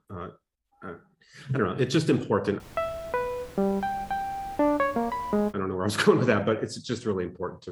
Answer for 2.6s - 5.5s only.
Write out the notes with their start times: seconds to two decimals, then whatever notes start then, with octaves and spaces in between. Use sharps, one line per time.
2.77 E5
3.14 B4
3.58 G3
3.83 G5
4.11 G5
4.59 D4
4.80 C#5
4.96 A#3
5.12 B5
5.33 G#3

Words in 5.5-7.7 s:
I don't know where I was going with that, but it's just really important to